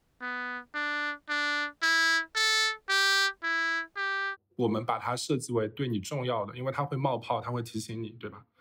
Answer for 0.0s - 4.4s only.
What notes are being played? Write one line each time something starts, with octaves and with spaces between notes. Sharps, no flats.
B3
D4
D4
E4
A4
G4
E4
G4